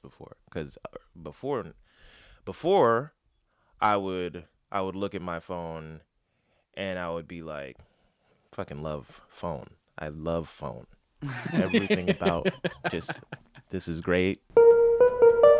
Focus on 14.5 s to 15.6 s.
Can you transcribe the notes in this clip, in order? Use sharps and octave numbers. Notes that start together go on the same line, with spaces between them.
A#4
B4
A#4
D5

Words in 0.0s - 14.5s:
before because before before I would I would look at my phone and I would be like fucking love phone. I love phone. Everything about just this is great.